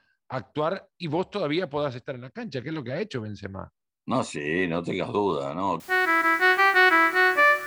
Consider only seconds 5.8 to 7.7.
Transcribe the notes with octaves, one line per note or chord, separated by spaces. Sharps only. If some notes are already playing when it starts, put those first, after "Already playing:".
F#4
E4
E4
F#4
G4
F#4
E4
F#4
D5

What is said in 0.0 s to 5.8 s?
actuar y vos todavía podás estar en la cancha, que es lo que ha hecho Benzema. No, sí, no tengas duda, no.